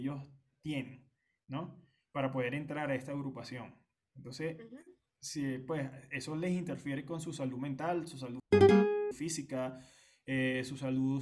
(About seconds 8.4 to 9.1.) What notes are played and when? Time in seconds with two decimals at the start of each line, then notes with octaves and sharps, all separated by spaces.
8.52 G2 G#4
8.61 G4
8.69 G3 A#3 G#4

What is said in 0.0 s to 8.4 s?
ellos tienen, ¿no? Para poder entrar a esta agrupación. Entonces, si, pues eso les interfiere con su salud mental, su salud